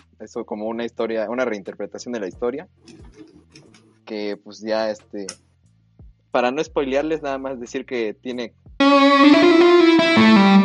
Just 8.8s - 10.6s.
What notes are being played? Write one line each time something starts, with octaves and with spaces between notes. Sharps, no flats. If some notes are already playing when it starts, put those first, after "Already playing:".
Already playing: C#4
D4
E4
F4
E4
F4
E4
E4
A3
G3